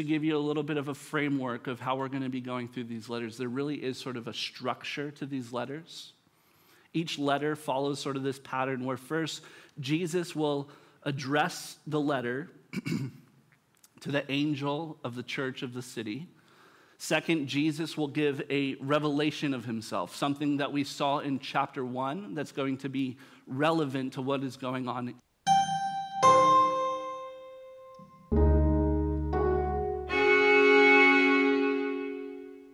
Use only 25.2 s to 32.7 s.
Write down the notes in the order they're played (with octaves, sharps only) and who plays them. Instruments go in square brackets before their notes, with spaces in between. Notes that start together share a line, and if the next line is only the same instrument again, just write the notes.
[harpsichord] G5
[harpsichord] C5 [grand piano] C6
[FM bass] D2 [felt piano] G#3 D#4
[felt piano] G#3 F#4
[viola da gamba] C#4 F#4 G#4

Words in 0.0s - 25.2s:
give you a little bit of a framework of how we're going to be going through these letters, there really is sort of a structure to these letters. Each letter follows sort of this pattern where first Jesus will address the letter to the angel of the church of the city. Second, Jesus will give a revelation of himself, something that we saw in chapter one that's going to be relevant to what is going on